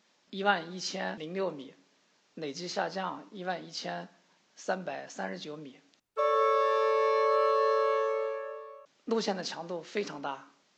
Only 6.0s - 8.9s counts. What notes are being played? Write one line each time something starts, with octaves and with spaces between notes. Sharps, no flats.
A4 C#5 D5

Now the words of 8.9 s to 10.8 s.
路线的强度非常大。